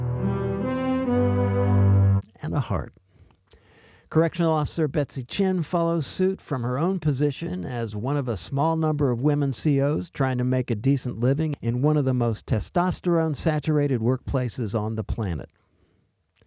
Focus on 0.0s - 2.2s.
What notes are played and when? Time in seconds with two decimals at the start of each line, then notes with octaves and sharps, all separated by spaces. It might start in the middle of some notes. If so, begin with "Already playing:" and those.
Already playing: E2 B2
0.20 G3
0.64 C4
1.07 G2 B3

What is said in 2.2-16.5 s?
and a heart. Correctional Officer Betsy Chin follows suit from her own position as one of a small number of women COs trying to make a decent living in one of the most testosterone saturated workplaces on the planet.